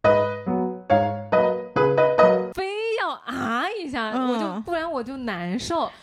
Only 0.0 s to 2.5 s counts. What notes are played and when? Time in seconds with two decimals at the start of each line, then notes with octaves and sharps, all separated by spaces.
0.04 G#2 B4 D#5
0.46 F#3 B3
0.90 G#2 C#5 F5
1.32 F#3 A#3 B4 D#5
1.75 C#3 G#4 B4
1.97 B4 D#5
2.18 A#3 B4 D#5
2.22 F#3